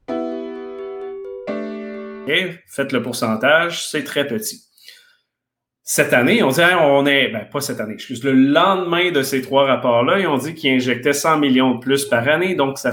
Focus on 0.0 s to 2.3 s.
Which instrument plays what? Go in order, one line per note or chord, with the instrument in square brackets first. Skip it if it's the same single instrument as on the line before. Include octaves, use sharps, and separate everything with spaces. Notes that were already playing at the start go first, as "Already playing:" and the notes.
[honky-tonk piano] B3 E4 [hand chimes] G4
[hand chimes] G4
G4
G4
G4
B4
[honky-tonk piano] A3 D4 [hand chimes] G4
[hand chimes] G4
G4